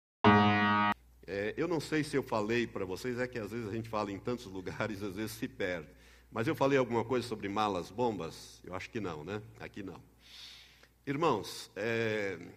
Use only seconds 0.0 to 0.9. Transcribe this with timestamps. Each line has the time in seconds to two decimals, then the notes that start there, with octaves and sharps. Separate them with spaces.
0.24 G#2